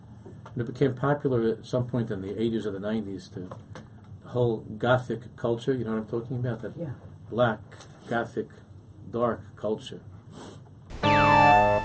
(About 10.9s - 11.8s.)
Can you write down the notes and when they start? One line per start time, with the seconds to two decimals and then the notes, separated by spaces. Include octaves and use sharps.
11.04 G#2 D3 D5 A5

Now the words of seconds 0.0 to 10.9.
And it became popular at some point in the 80s or the 90s to the whole Gothic culture, you know what I'm talking about? That yeah. black, Gothic, dark culture